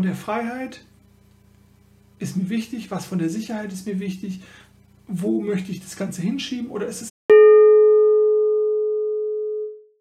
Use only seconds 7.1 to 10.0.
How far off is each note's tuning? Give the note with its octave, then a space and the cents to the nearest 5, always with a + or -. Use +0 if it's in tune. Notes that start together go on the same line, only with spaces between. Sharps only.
G#4 +45